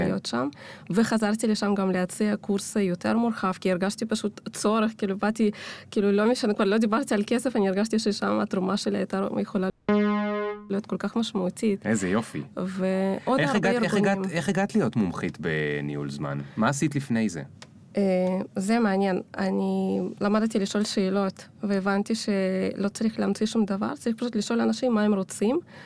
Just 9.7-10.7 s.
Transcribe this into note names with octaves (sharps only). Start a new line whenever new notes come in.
G#3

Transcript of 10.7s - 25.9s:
להיות כל כך משמעותית. איזה יופי. ועוד הרבה הגעת, ארגונים. איך הגעת, איך הגעת להיות מומחית בניהול זמן? מה עשית לפני זה? אה, זה מעניין, אני למדתי לשאול שאלות והבנתי שלא צריך להמציא שום דבר, צריך פשוט לשאול אנשים מה הם רוצים